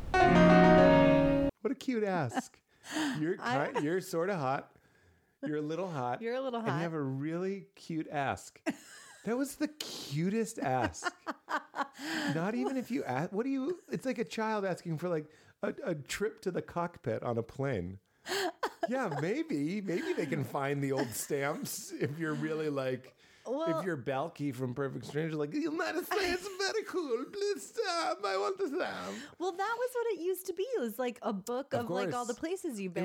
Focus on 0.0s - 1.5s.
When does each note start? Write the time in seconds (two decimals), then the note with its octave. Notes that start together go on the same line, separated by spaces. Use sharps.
0.14 F#4
0.20 C#3 F3 A#3 F4
0.35 D#4
0.50 F#4
0.64 D#4
0.78 D#3 A#3 C#4 D#4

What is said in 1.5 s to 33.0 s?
What a cute ask. You're kind, you're sort of hot. You're a little hot. You're a little hot. And you have a really cute ask. That was the cutest ask. Not even if you ask. What do you? It's like a child asking for like a, a trip to the cockpit on a plane. Yeah, maybe. Maybe they can find the old stamps if you're really like. Well- if you're Balki from Perfect Stranger, like the United States, very cool. Please stop. I want to stop. Well, that was what it used to be. It was like a book of, like all the places you've been.